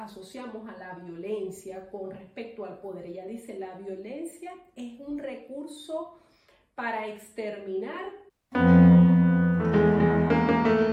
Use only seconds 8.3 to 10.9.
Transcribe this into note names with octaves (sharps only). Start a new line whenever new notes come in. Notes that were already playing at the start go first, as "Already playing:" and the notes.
F2 B3
F2
E2 A3
G#3
G#3
A#3
A#3
A3